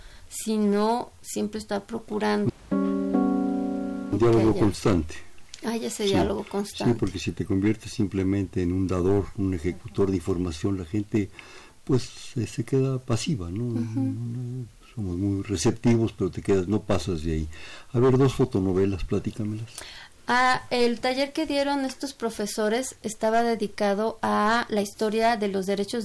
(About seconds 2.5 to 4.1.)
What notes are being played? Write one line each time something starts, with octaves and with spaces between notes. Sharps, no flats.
G3 C#4
G3 B3 C#4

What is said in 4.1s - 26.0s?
Un diálogo constante hay ese diálogo constante. Sí, porque si te conviertes simplemente en un dador, un ejecutor de información, la gente pues se queda pasiva, ¿no? Somos muy receptivos, pero te quedas, no pasas de ahí. A ver, dos fotonovelas, platícamelas. Ah, el taller que dieron estos profesores estaba dedicado a la historia de los derechos